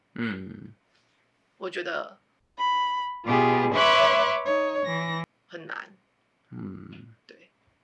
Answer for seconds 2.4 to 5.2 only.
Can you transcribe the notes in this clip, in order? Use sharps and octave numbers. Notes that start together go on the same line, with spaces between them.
B5
B2 B3 F4 G4 G#4
B4 C#5 E5 C6 D6 F#6
D#4 C#5
E3 A#6